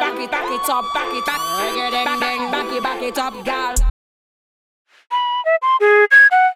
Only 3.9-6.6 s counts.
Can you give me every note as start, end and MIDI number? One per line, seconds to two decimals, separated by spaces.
5.11 5.43 83
5.45 5.56 76
5.62 5.77 84
5.80 6.05 68
6.11 6.27 92
6.31 6.47 78